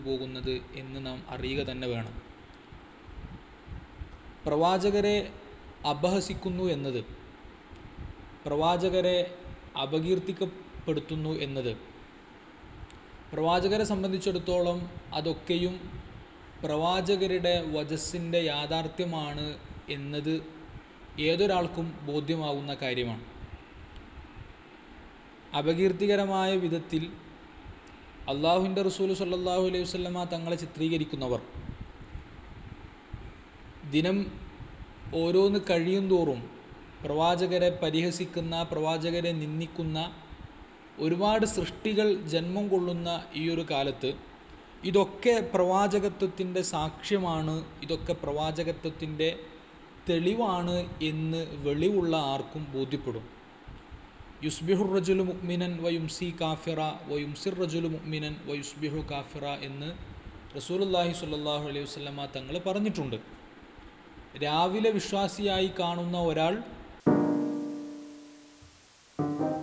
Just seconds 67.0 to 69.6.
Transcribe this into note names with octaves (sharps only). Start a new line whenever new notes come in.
B2 D3 F3 G#3 A#3 D4
D3
D#3 C4 D#4